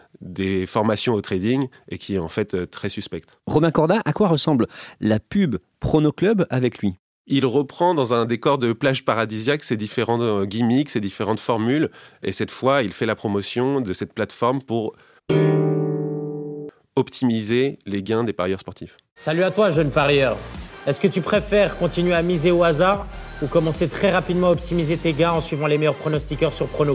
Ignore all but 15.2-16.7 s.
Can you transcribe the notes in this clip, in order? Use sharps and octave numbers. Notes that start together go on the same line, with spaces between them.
D3 D#3 F#3 G3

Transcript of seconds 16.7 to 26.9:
optimiser les gains des parieurs sportifs. Salut à toi, jeune parieur. Est-ce que tu préfères continuer à miser au hasard ou commencer très rapidement à optimiser tes gains en suivant les meilleurs pronostiqueurs sur Prono